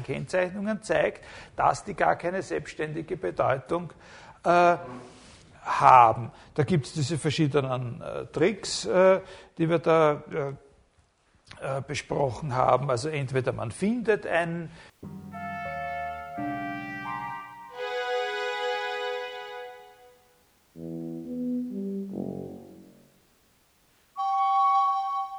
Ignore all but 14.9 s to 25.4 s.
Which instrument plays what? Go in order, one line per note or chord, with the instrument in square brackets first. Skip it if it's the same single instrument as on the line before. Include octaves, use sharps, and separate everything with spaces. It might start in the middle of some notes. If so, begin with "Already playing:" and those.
[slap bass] F#2 D#3 F3 [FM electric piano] G3
[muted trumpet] A4 [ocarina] F5
[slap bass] D#2 [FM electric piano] C#5 C#7
[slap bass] B1 C#3 F#3 [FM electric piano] G#3 D4 [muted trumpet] G4
[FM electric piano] G#5 C6 D6 [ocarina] A#5
[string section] G#4 B4 F#5
[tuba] E2
B3
G3
F#1
[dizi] G5 [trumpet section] C#6